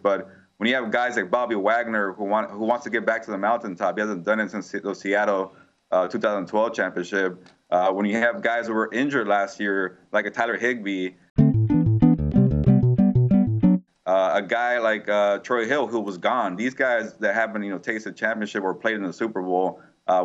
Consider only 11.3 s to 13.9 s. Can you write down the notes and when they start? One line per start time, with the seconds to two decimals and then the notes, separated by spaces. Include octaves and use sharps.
11.38 D3 A3 C4
11.54 A2
11.70 E3 B3 D4
11.86 A2
12.02 E3 B3 D4
12.19 D2
12.34 C3 G3 B3
12.51 D2
12.66 C3 G3 B3
12.83 B2
12.98 G3 B3
13.15 B2
13.31 G3 B3
13.47 A2
13.63 F#3 B3 D4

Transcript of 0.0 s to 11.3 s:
But when you have guys like Bobby Wagner who want who wants to get back to the mountaintop, he hasn't done it since the Seattle uh, 2012 championship. Uh, when you have guys who were injured last year, like a Tyler Higbee,